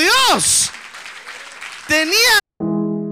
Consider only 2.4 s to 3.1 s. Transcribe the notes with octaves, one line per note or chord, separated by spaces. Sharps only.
E3 G#3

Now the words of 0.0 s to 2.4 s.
Dios. Tenía